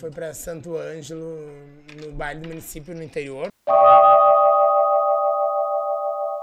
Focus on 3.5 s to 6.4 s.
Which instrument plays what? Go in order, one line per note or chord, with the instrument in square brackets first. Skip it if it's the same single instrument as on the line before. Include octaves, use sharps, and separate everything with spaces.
[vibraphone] D5 E5 G5 C#6 D#6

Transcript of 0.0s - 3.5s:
foi pra Santo Ângelo, no baile do município no interior,